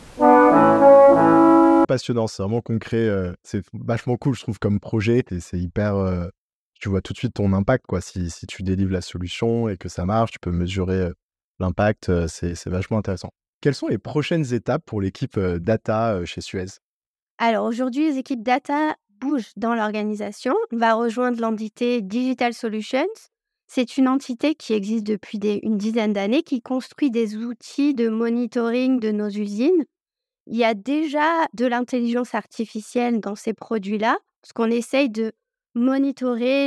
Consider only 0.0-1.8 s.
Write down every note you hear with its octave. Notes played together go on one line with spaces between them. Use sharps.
B3 D4
A2 E3 A3 C#4 E4
C#4
A2 E3 A3 C#4 E4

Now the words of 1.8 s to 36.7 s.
passionnant, c'est vraiment concret, euh, c'est vachement cool, je trouve, comme projet. Et c'est hyper. Euh, tu vois tout de suite ton impact, quoi. Si, si, tu délivres la solution et que ça marche, tu peux mesurer euh, l'impact, c'est vachement intéressant. Quelles sont les prochaines étapes pour l'équipe data chez Suez? Alors aujourd'hui, les équipes data bouge dans l'organisation, va rejoindre l'entité Digital Solutions. C'est une entité qui existe depuis une dizaine d'années, qui construit des outils de monitoring de nos usines. Il y a déjà de l'intelligence artificielle dans ces produits-là, parce qu'on essaye de monitorer